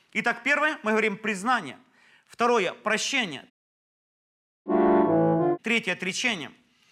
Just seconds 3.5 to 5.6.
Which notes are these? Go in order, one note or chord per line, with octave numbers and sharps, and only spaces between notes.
G3 A3 D4 F4 F#4
A2 E3
D3 F4